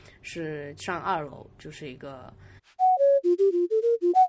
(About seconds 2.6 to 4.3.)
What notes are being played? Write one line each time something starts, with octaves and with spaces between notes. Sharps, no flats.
F#5
C#5
F4
G4
F4
A4
A#4
F4
F#5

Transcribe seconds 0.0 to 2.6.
是上二楼，就是一个